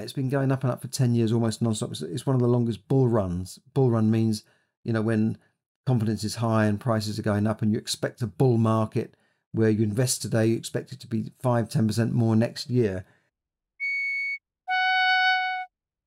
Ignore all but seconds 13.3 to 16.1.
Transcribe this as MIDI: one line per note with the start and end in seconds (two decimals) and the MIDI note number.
13.80 14.34 97
14.68 15.62 78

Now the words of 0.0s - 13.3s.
It's been going up and up for 10 years almost non-stop. It's one of the longest bull runs. Bull run means, you know, when confidence is high and prices are going up and you expect a bull market where you invest today, you expect it to be 5 10% more next year.